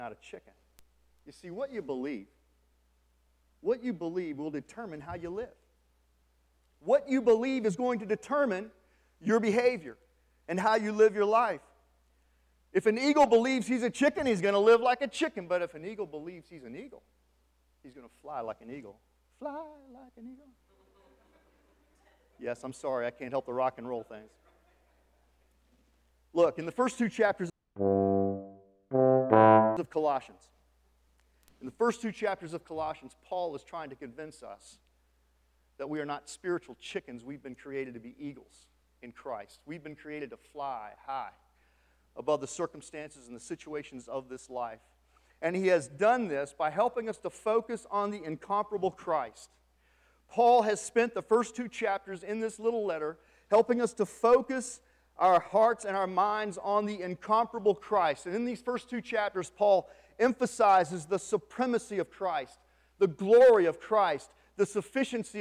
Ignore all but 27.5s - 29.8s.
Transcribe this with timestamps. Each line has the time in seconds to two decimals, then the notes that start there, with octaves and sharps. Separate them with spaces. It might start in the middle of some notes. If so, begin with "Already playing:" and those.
27.79 G2
28.93 C3
29.31 A2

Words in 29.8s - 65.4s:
of Colossians, in the first two chapters of Colossians, Paul is trying to convince us that we are not spiritual chickens. We've been created to be eagles in Christ. We've been created to fly high above the circumstances and the situations of this life. And he has done this by helping us to focus on the incomparable Christ. Paul has spent the first two chapters in this little letter helping us to focus our hearts and our minds on the incomparable Christ. And in these first two chapters, Paul emphasizes the supremacy of Christ, the glory of Christ, the sufficiency